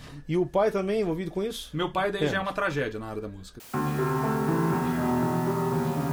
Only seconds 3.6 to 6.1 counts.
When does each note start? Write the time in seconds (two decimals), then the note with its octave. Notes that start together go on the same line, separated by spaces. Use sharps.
3.74 D2
3.98 C3
4.23 A3
4.48 E3
4.72 E2
4.97 B2
5.23 E2
5.47 G3
5.72 D#2
5.97 C#3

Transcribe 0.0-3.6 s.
E o pai também envolvido com isso? Meu pai daí É. já é uma tragédia na área da música.